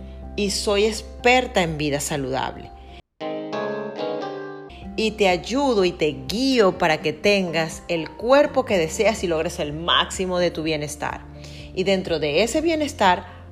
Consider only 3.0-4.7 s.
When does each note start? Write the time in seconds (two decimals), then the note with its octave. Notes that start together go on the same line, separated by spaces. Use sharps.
3.21 D#3 G#3 C4
3.53 C#2 G#3 A3 G#4 C5 C#5
3.96 D3 D#3 G#3 B3 C#4
4.21 D3 G4 C5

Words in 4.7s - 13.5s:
y te ayudo y te guío para que tengas el cuerpo que deseas y logres el máximo de tu bienestar. Y dentro de ese bienestar,